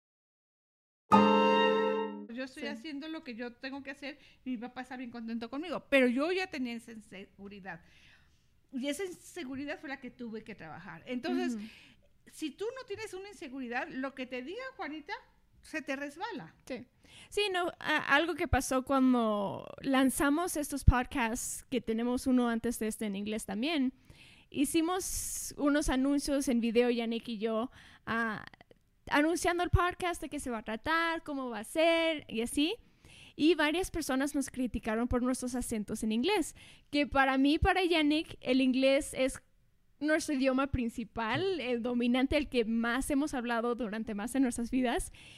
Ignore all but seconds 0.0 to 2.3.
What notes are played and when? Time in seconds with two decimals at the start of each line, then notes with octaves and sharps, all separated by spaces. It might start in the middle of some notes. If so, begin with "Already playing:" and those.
1.12 G#3 D4 A4 C5 A5 A#5 D#6